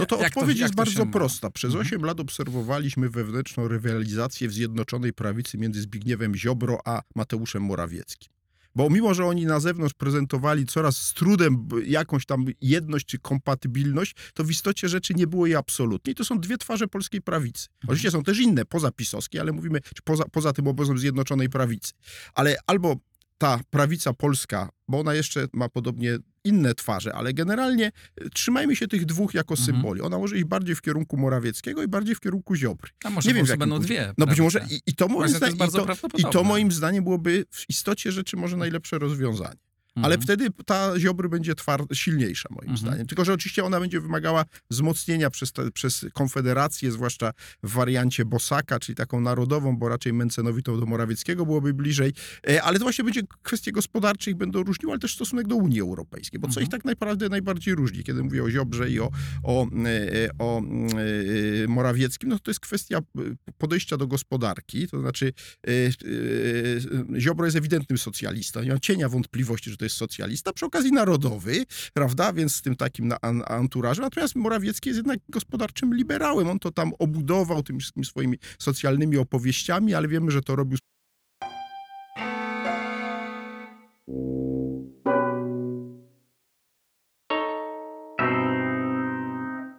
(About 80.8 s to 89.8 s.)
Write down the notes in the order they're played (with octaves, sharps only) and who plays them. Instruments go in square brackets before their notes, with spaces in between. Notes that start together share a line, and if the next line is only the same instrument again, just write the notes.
[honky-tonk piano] G5
[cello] A3 B3
[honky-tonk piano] C#5 F5
[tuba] C2
[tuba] B2 [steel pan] C#4 G4 B4
[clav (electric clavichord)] D#4 A4 C#5
[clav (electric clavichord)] G2 B2 [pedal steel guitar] C4 D#4 E5